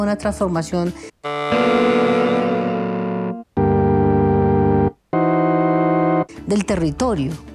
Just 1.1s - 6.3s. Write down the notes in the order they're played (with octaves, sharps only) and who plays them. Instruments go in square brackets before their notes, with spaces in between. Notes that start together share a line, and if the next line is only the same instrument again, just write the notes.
[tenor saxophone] D3
[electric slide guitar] F#3 A4 D5 [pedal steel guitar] A#3 F4 [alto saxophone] B3
[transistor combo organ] D2 G2 A#3 G4
E3 D#4 F#4 C5